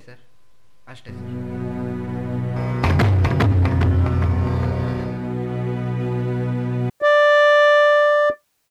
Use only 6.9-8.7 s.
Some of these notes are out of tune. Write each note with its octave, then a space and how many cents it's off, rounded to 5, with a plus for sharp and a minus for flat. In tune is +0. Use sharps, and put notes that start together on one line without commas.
D5 +5